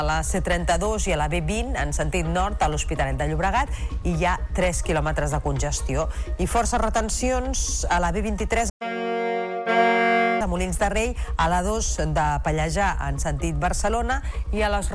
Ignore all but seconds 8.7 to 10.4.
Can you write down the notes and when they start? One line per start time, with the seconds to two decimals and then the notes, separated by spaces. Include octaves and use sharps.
8.82 F#3 A#3
9.67 F#3 A#3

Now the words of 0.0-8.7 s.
la C32 i a la B20 en sentit nord a l'Hospitalet de Llobregat i hi ha 3 quilòmetres de congestió. I forces retencions a la B23